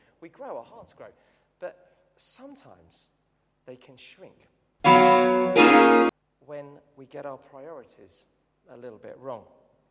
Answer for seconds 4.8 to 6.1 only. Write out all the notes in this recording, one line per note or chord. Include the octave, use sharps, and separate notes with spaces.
F#3 B3 C#5 F5
A#3 C#4 D#4 F4 G#4 A#4